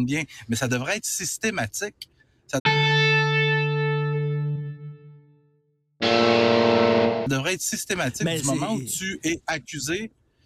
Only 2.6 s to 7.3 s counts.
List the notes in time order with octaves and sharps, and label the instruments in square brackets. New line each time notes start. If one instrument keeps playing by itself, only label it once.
[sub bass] D3 [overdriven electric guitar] A4
[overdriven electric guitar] G2 A3 [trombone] A#2